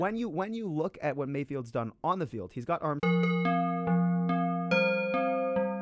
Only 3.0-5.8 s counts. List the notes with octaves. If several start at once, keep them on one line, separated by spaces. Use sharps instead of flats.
F3 A#4
A#4
C4
F3
C4
G3 C5
C4
G3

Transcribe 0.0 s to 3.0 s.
when you when you look at what Mayfield's done on the field, he's got arm